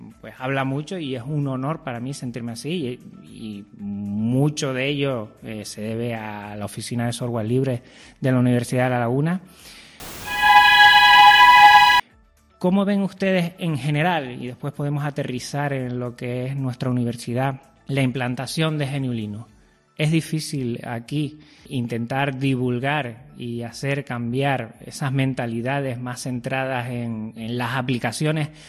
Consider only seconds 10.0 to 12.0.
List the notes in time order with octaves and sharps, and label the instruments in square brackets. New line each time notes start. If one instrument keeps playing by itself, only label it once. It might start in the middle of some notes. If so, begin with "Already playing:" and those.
[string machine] G#5 B5